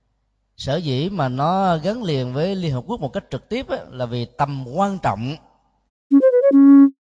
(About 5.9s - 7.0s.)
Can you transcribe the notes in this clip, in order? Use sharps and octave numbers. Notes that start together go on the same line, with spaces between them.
C#4
C5
B4
C#5
C#4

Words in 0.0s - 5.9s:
Sở dĩ mà nó gắn liền với liên hợp quốc một cách trực tiếp ấy, là vì tầm quan trọng